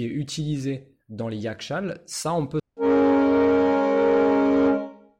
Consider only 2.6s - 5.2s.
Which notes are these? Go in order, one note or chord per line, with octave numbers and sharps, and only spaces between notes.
G#3 C#4 A#4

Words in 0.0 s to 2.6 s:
est utilisée dans les yakshals, ça on peut